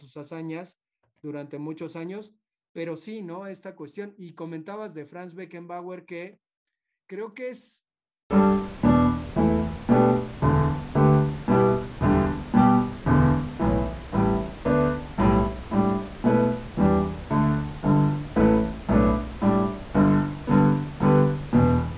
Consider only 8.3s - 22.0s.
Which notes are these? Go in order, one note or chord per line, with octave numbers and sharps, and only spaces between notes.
G2 G3 D4 A4
E2 B2 B3 D4
E2 E3 A3 E4
B2 A3 D4 G4 B4
E1 D2 D3
D2 D3 A3 G4 B4
B2 G3 B3 E4 G4
E1 D2 D3 G3
B2 G3 B3 G4
E1 D2 D3 B3
B1 A2 E3
A1 A2 G3
D2 D3 B3 D4 B4
B1 A2 G3
A2 G3 D4
B2 A3 E4 B4
E2 E3 G3 D4
D2 D3 A3
G1 G2 D3
A1 A2 A3 E4 B4
B1 A2 A3 D4 B4
A2 G3 D4
G1 G2 D3
G2 D3 B3
G2 D3 B3 G4 B4
E1 E2 B2